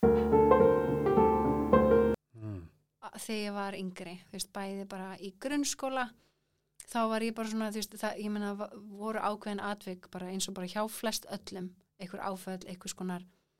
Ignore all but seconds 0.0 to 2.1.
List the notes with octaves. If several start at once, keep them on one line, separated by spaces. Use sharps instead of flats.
D2 A#4
D3 A4
C5
D2 A#4
D3
G4
D2 A4
D3
D2 C5
A#4